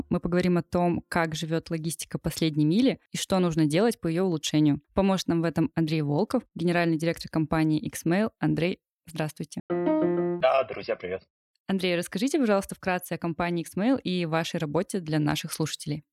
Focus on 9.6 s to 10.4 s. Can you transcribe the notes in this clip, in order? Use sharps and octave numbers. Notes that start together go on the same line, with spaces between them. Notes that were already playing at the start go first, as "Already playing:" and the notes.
F3
D#4
F3
F3